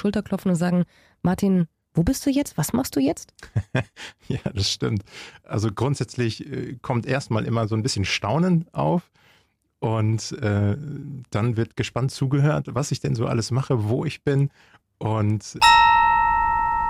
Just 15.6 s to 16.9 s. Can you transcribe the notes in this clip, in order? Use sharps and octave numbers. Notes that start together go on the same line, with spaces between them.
A5 A#5 E6 A#6 E7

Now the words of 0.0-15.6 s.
Schulter klopfen und sagen, Martin, wo bist du jetzt? Was machst du jetzt? ja, das stimmt. Also grundsätzlich äh, kommt erstmal immer so ein bisschen Staunen auf und äh, dann wird gespannt zugehört, was ich denn so alles mache, wo ich bin. Und